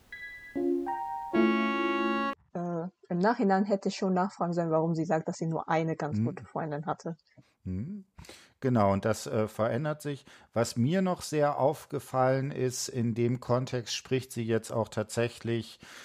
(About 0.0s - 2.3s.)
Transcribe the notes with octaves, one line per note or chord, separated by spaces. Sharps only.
G#6 B6
C#4 F4
G5 A#5
A3 C#4 E4 F4 C#5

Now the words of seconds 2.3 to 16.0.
äh, im Nachhinein hätte ich schon nachfragen sollen, warum sie sagt, dass sie nur eine ganz hm. gute Freundin hatte. Hm. Genau, und das äh, verändert sich. Was mir noch sehr aufgefallen ist, in dem Kontext spricht sie jetzt auch tatsächlich